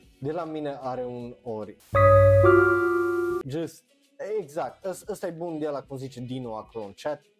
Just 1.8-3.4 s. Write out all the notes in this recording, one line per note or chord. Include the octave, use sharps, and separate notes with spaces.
A#1 G2 C#5 D#6 B6
F4 F#4 D6 F6